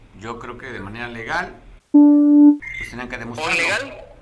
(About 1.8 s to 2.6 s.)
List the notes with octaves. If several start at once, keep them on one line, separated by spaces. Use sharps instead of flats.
D4